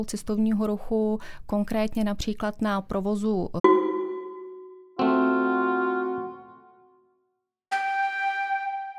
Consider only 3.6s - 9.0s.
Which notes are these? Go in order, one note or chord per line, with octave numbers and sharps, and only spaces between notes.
F#4
A3 C4 F4 F#4
G5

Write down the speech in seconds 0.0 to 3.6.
cestovního ruchu, konkrétně například na provozu